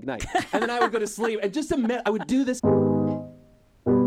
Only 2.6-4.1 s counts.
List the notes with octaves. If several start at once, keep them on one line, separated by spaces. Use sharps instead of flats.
G#2 D#3 G#3 B3 G4
B2 G3 B3 G4